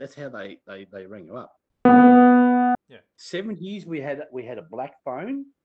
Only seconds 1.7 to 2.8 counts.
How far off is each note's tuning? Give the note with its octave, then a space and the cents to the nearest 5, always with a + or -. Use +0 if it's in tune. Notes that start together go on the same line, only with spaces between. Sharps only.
B3 +0